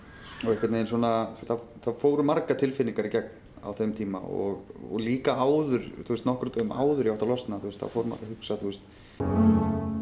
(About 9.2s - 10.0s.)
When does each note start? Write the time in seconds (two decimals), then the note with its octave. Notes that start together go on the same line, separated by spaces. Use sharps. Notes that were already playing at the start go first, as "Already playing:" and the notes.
Already playing: F#1 E2 C#3
9.33 A3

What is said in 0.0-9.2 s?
Og einhvern veginn svona, það, það fóru marga tilfinningar í gegn á þeim tíma og, og líka áður, þú veist, nokkur um áður ég átt að losna, þú veist, þá fór maður að hugsa, þú veist,